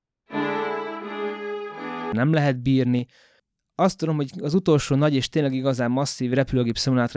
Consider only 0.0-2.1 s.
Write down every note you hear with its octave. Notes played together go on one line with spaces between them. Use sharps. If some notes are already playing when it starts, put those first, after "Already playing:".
D3 G#3 D4 E4
G#3 D4 G#4
E3 B3 D4 G#4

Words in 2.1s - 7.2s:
nem lehet bírni, azt tudom, hogy az utolsó nagy és tényleg igazán masszív repülőgép szimulátor,